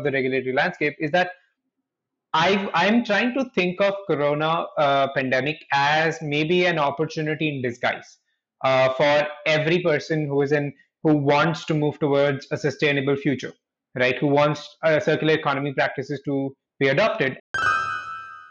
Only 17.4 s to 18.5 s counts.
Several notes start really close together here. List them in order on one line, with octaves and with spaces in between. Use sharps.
G6 E6 F#6 D#6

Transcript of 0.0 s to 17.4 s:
the regulatory landscape, is that I I'm trying to think of Corona uh, pandemic as maybe an opportunity in disguise uh, for every person who is in who wants to move towards a sustainable future, right? Who wants uh, circular economy practices to be adopted.